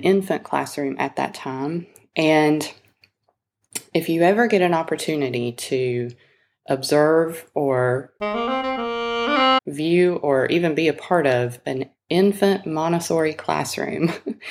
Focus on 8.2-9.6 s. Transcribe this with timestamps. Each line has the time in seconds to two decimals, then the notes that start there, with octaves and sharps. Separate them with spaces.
8.21 G#3
8.34 A#3
8.48 C4
8.63 C4
8.77 A#3
9.27 D4
9.36 C4